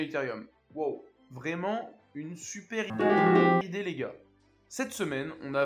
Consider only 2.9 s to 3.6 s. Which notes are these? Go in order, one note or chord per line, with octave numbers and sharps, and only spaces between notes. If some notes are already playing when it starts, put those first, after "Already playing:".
Already playing: A2
G#3 F#4
G4
F3
F#4
C4 G4